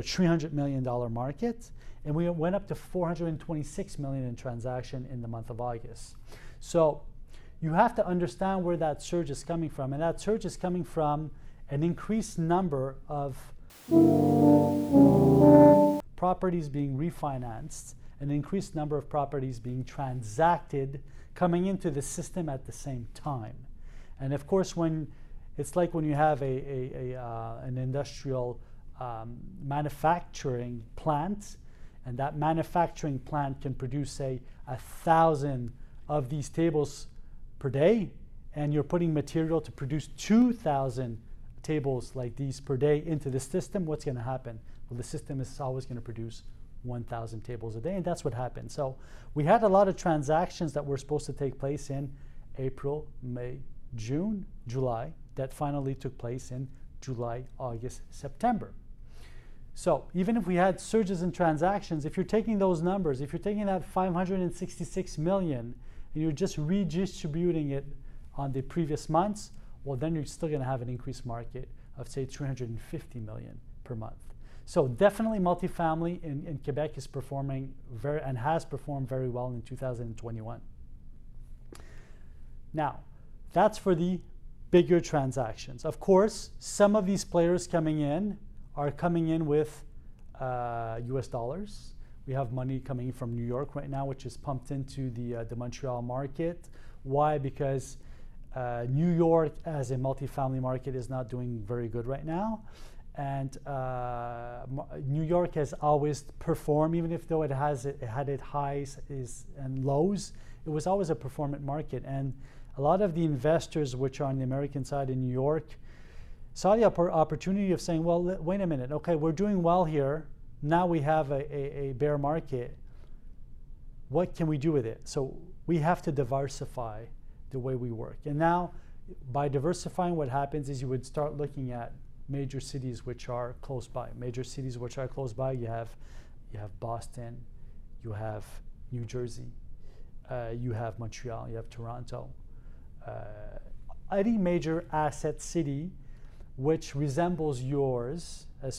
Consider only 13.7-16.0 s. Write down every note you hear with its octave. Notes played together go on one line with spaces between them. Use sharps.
G2 D3 A#3 E4
D4
E2 C#3 G3 C#4
D4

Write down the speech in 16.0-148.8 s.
properties being refinanced, an increased number of properties being transacted coming into the system at the same time. And of course, when it's like when you have a, a, a uh, an industrial um, manufacturing plant, and that manufacturing plant can produce, say, a thousand of these tables per day, and you're putting material to produce 2,000 tables like these per day into the system, what's going to happen? Well, the system is always going to produce 1,000 tables a day, and that's what happened. So we had a lot of transactions that were supposed to take place in April, May, June, July, that finally took place in July, August, September. So even if we had surges in transactions, if you're taking those numbers, if you're taking that 566 million and you're just redistributing it on the previous months, well, then you're still going to have an increased market of say 350 million per month. So definitely multifamily in, in Quebec is performing very and has performed very well in 2021. Now, that's for the bigger transactions. Of course, some of these players coming in are coming in with uh, US dollars. We have money coming from New York right now, which is pumped into the, uh, the Montreal market. Why? Because uh, New York as a multifamily market is not doing very good right now. And uh, New York has always performed, even if though it has it had its highs is, and lows, it was always a performant market. And a lot of the investors, which are on the American side in New York, saw the opportunity of saying, well, wait a minute, okay, we're doing well here. Now we have a, a, a, bear market. What can we do with it? So we have to diversify the way we work. And now, by diversifying, what happens is you would start looking at major cities which are close by. Major cities which are close by, you have, you have Boston, you have New Jersey, uh, you have Montreal, you have Toronto. Uh, any major asset city which resembles yours as